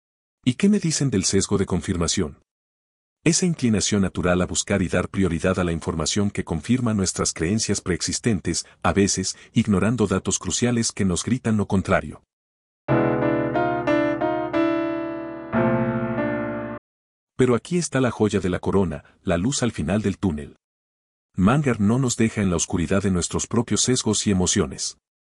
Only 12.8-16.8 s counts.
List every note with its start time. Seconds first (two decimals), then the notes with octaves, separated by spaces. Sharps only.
12.88 C#2 B2 G#3 B3 D4 E4
13.22 D4 E4
13.54 D#4 F4
13.87 D4 E4
14.21 D#4 F4
14.53 D4 E4
15.53 C2 A#2 F3 A3
16.18 D4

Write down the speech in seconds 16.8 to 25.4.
Pero aquí está la joya de la corona, la luz al final del túnel. Manger no nos deja en la oscuridad de nuestros propios sesgos y emociones.